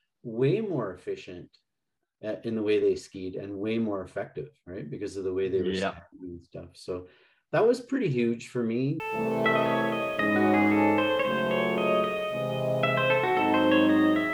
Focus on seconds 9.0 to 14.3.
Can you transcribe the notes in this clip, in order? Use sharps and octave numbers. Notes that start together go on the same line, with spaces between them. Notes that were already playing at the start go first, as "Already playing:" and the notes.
Already playing: A4
C2 C3 E3 A3
E5
D#5
C#5
D#5
G#2 E3 G#3 C#4 D#5
F#4
G#4
A4
C5
C#5
C#2 C#3 F#3 A3 C5
C#5
D#5
D#5
C3 E3 G#3
E5
C5
A4
F#4
G#2 F#3 C4 D#4 A4
C5
C#5
D#5
E5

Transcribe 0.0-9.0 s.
way more efficient uh, in the way they skied and way more effective right? Because of the way they were yeah. and stuff. So that was pretty huge for me.